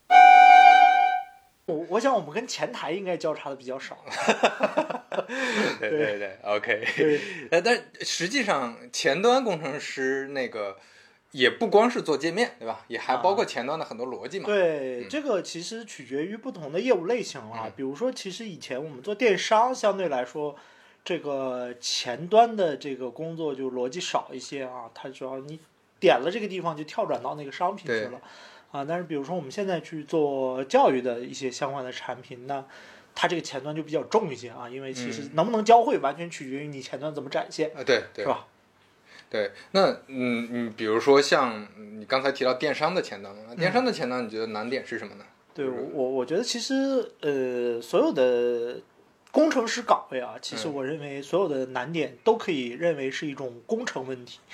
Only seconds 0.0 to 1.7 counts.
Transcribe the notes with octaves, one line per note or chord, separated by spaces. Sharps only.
F#5 G5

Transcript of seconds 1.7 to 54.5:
我我想我们跟前台应该交叉的比较少。对对对，OK。但实际上前端工程师那个也不光是做界面，对吧？也还包括前端的很多逻辑嘛。对，嗯这个其实取决于不同的业务类型啊嗯。比如说，其实以前我们做电商，相对来说，这个前端的这个工作就逻辑少一些啊。它主要你点了这个地方就跳转到那个商品去了啊。但是比如说我们现在去做教育的一些相关的产品呢。它这个前端就比较重一些啊，因为其实嗯能不能教会，完全取决于你前端怎么展现，啊，对对是。吧？对，那嗯嗯，比如说像嗯你刚才提到电商的前端电商的前端你觉得难点是什么呢？对我，我觉得其实呃，所有的工程师岗位啊，其实嗯我认为所有的难点都可以认为是一种工程问题。